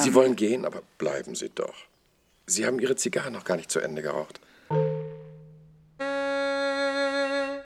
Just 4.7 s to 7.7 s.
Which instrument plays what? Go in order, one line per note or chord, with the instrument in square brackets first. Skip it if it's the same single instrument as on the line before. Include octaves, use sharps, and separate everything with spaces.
[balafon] D#3 A4 C5
[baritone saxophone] C#4